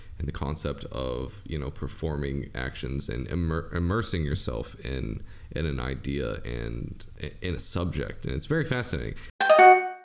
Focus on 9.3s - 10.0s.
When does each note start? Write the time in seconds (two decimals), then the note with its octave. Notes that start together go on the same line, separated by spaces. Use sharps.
9.40 G5
9.49 D#5
9.59 F#4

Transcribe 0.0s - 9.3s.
and the concept of, you know, performing actions and immer- immersing yourself in in an idea and in a subject. And it's very fascinating.